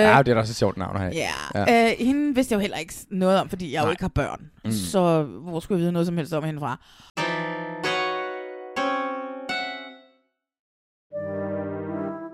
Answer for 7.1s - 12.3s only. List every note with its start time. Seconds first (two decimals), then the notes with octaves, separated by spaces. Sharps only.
7.17 E3 F3 D#4 D5 E5
7.83 F#4 B4 C#5 D#5 F5 F#5
8.76 C4 C#4 C#5
9.49 E5 F#5
11.13 G2 D#3 G3 D5
11.87 E4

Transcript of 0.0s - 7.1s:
Ja, det er da også et sjovt navn at have. Ja, Ja. Øh, hende vidste jeg jo heller ikke noget om, fordi jeg jo Nej. ikke har børn. Mm. Så hvor skulle jeg vide noget som helst om hende fra?